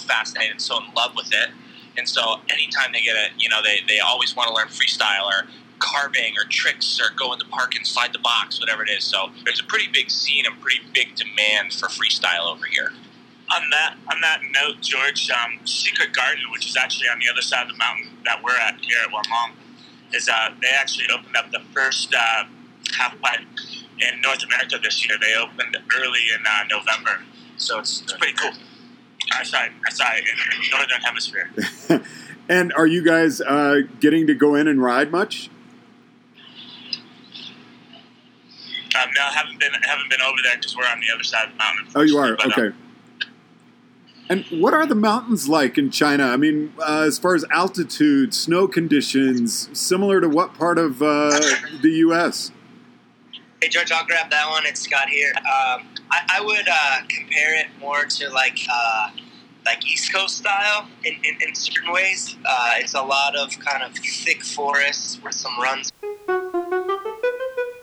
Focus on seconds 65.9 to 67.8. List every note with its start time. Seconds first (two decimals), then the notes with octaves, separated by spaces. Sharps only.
66.03 G#4
66.28 F#4
66.53 F4
66.71 F#4
66.88 G4
67.05 A4
67.23 B4
67.40 C5
67.57 B4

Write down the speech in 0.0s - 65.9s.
fascinated and so in love with it. And so anytime they get a, you know, they, they always want to learn freestyle or carving or tricks or go in the park and slide the box, whatever it is. So there's a pretty big scene and pretty big demand for freestyle over here. On that on that note, George, um, Secret Garden, which is actually on the other side of the mountain that we're at here at Wanlong, is uh, they actually opened up the first uh, half pipe in North America this year. They opened early in uh, November, so it's, it's pretty cool. I sorry, I sorry, in the northern hemisphere. and are you guys uh, getting to go in and ride much? Um, no, haven't been haven't been over there because we're on the other side of the mountain. Oh, you are but, okay. Um, and what are the mountains like in China? I mean, uh, as far as altitude, snow conditions, similar to what part of uh, the U.S.? Hey, George, I'll grab that one. It's Scott here. Um, I, I, would uh, compare it more to like uh, like East Coast style in, in, in certain ways. Uh, it's a lot of kind of thick forests with some runs